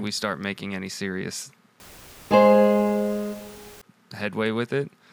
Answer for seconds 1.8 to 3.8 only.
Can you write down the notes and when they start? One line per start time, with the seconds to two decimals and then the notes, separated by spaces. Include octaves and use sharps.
2.31 G#3 G#4 C5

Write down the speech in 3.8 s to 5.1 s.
headway with it.